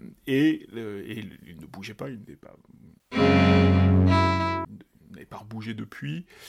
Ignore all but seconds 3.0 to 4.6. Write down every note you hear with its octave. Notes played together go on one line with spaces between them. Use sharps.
F#2 C#3 G#3 C4
E4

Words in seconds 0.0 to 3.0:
et, il ne bougeait pas, il n'avait pas,